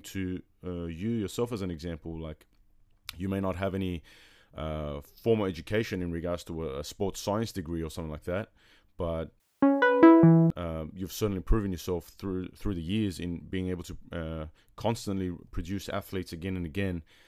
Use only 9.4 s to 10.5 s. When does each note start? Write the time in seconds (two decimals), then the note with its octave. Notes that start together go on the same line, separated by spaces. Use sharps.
9.62 C#4
9.82 B4
10.03 E4
10.23 E3